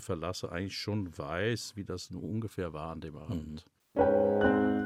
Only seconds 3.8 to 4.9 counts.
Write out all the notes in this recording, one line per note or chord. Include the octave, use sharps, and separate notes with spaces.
G#2 C#4 B4 G5
C4 F#6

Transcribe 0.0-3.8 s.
verlasse, eigentlich schon weiß, wie das nur ungefähr war an dem Abend.